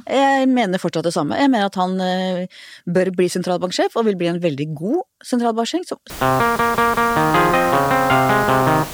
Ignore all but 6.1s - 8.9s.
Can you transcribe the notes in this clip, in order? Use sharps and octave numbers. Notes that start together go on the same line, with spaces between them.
C3
A#3
A#3
A#3
A#3
D#3
F3 G#4
C4 D#5
C#3
C4
C3 F5
G#3
C3
D#3